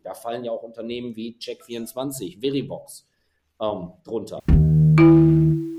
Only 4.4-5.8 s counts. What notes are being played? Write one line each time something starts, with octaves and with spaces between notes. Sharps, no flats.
D#2 D#3
E4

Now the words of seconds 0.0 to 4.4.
Da fallen ja auch Unternehmen wie Check24, Veribox ähm, drunter.